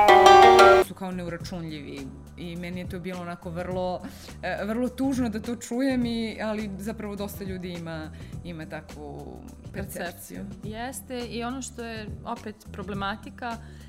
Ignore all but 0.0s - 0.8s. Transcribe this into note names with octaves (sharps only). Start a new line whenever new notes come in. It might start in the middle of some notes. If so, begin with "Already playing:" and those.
Already playing: G#3
G3 F#4
G4
F#4
A#3
G3 F#4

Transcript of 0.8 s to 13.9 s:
su kao neuračunljivi. I meni je to bilo onako vrlo, e, vrlo tužno da to čujem, i, ali zapravo dosta ljudi ima, ima takvu percepciju. Jeste i ono što je opet problematika,